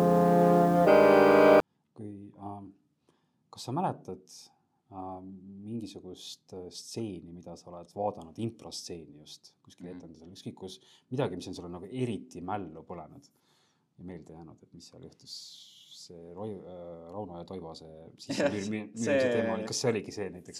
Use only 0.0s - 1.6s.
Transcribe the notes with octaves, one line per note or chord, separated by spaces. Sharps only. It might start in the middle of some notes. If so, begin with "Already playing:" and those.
Already playing: F2 D3 F3 G#3
G2 D#3 G#3 D4 G4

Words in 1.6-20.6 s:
kui äh, kas sa mäletad äh, mingisugust äh, stseeni, mida sa oled vaadanud, improstseeni just kuskil mm. etendusel, ükskõik kus, midagi, mis on sulle nagu eriti mällu põlenud ja meelde jäänud, et mis seal juhtus? see Roi- äh,, Rauno ja Toivo see sissemüümise teema, kas see oligi see näiteks?